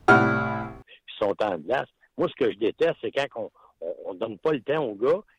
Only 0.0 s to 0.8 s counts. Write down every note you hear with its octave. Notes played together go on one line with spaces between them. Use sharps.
C2 A2 G3 E4 F#5 F6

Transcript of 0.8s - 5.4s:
puis son temps de glace. Moi, ce que je déteste, c'est quand on, on, donne pas le temps au gars,